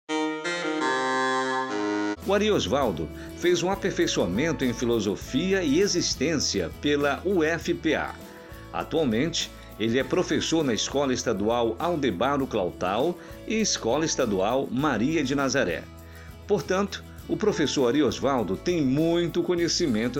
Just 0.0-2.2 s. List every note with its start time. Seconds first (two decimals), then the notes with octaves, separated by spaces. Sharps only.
0.09 D#3
0.44 F3
0.63 D#3
0.81 C3
1.69 G#2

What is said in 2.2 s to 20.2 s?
O Ari Osvaldo fez um aperfeiçoamento em filosofia e existência pela UFPA. Atualmente, ele é professor na Escola Estadual Aldebaro Clautal e Escola Estadual Maria de Nazaré. Portanto, o professor Ari Osvaldo tem muito conhecimento